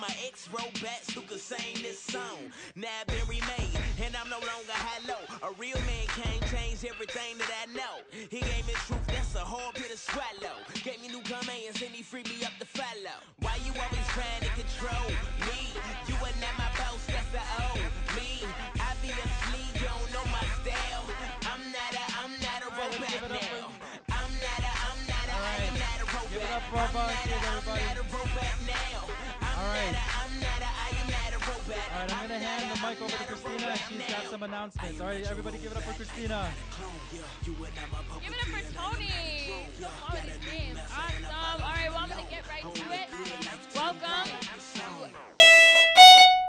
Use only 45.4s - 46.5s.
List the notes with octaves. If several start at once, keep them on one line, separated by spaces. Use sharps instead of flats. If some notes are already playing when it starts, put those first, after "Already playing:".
Already playing: E5
F#5